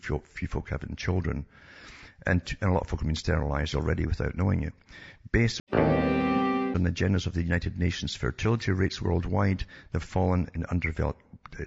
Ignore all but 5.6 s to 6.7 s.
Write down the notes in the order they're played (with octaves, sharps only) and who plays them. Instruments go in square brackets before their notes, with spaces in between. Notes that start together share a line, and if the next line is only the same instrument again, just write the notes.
[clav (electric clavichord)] A1 D#2 [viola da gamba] G3 B3 C4 [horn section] G4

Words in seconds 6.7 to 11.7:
on the agendas of the United Nations, fertility rates worldwide they've fallen in underdeveloped uh,